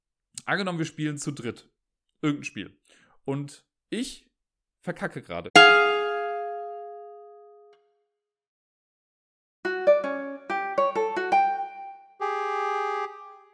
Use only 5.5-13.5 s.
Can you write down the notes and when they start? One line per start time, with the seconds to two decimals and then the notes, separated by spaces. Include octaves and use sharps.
5.55 G#4 F5
9.65 F#4
9.87 D5
10.04 C#4
10.50 G4
10.78 C#5
10.95 A4
11.16 F#4
11.32 G5
12.21 G4 G#4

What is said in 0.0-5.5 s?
angenommen, wir spielen zu dritt. Irgendein Spiel. Und ich verkacke gerade.